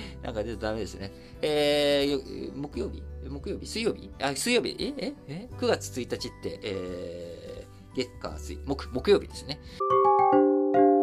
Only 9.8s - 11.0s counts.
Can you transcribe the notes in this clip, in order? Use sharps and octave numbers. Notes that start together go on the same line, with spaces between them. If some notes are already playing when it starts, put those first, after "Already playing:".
Already playing: G4 C5 D6
G4 C5 C#6
G#5
G5
D4 G4 C5
D4 G4 C5 F5